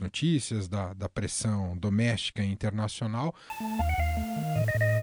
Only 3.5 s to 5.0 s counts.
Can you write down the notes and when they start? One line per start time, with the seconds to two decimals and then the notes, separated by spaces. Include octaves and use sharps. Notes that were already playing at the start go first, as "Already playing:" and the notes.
Already playing: A5
3.60 A3
3.79 D#2 F5
3.89 F#5
3.98 D#2 F5
4.17 A3
4.36 D#3
4.55 A2 D#5
4.68 D#5
4.75 A2
4.81 D#5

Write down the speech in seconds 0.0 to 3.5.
notícias, da, da pressão doméstica e internacional.